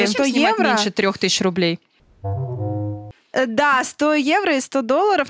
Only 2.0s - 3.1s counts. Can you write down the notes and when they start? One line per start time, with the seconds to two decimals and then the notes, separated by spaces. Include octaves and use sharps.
2.24 G2
2.35 C3
2.45 B2
2.56 G#2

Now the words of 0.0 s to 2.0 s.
Да, 100 евро. меньше трех тысяч рублей.